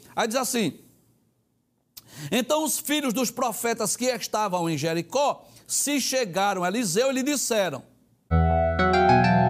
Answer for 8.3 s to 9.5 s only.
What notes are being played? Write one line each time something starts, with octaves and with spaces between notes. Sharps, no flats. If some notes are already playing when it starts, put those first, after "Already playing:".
Already playing: E2 E5 F#5
E2
F#3 E5 F#5
F5 G5
B2 F#5 G#5
G5 A5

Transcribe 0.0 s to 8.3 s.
Aí diz assim: Então os filhos dos profetas que estavam em Jericó se chegaram a Eliseu e lhe disseram: